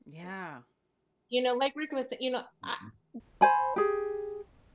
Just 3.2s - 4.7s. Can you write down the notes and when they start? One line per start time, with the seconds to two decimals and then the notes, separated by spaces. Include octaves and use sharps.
3.41 C5 G#5 B5
3.76 G4 G#4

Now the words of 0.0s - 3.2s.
Yeah. You know, like Rick was, you know, I, mm-hmm.